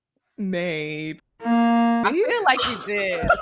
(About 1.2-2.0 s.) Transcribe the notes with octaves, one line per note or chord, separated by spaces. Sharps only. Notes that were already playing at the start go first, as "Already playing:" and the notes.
A#3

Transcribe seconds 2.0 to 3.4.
I feel like you did.